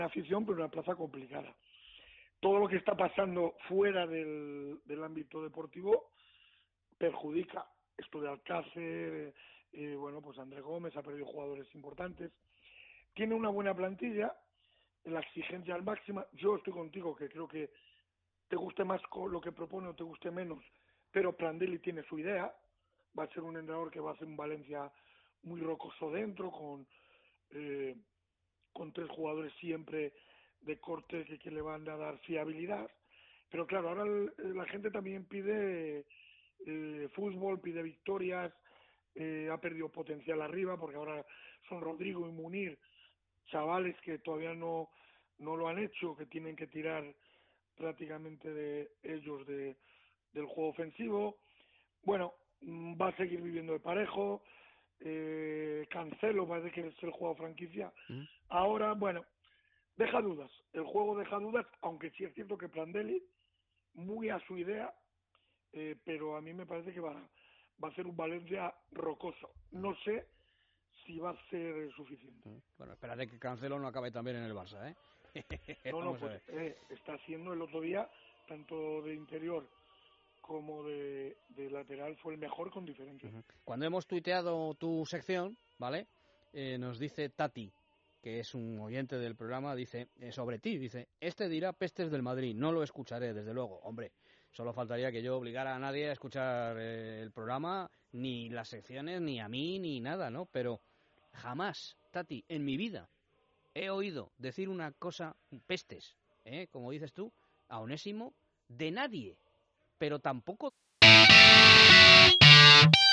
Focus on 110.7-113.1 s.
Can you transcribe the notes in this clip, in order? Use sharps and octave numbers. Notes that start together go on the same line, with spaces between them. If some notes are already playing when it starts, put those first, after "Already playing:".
A2
A3 G4
F#4 E5
D3
G5